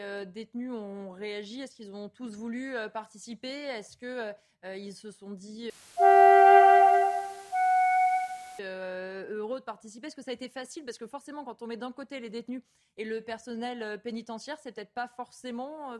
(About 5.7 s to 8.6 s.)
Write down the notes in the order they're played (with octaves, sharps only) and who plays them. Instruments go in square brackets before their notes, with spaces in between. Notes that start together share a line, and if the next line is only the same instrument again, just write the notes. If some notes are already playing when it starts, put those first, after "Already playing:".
[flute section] G4 F5
F#5